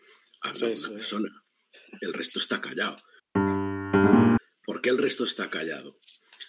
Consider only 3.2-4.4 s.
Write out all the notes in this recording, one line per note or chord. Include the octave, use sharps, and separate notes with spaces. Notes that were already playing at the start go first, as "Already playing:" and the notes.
G2
G2
G#2
A#2